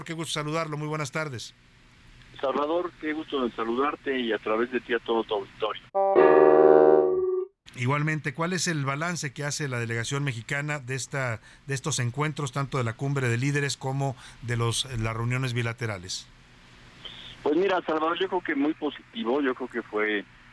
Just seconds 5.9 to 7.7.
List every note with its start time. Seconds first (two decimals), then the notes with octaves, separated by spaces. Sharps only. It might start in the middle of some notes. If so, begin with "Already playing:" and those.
5.95 G3
6.16 D#2 F#4 G4 A#5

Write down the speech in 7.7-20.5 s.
Igualmente, ¿cuál es el balance que hace la delegación mexicana de esta de estos encuentros, tanto de la cumbre de líderes como de los las reuniones bilaterales? Pues mira, Salvador, yo creo que muy positivo, yo creo que fue